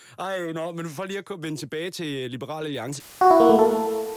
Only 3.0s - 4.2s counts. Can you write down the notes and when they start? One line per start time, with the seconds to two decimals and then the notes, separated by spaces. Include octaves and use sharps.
3.21 F#4
3.31 E4
3.40 A#3
3.49 A3
3.59 A4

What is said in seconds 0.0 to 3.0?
ej, nå, men for lige at komme- vende tilbage til Liberal Alliance.